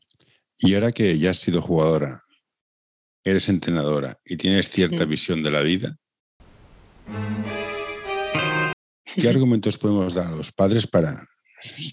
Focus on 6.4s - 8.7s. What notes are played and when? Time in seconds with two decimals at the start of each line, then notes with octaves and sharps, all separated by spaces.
7.06 G#2 A3
7.44 E4 G#4 D5
8.05 G4 D#5 G5
8.35 D#3 F#3 F4 C5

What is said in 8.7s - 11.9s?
¿qué argumentos podemos dar a los padres para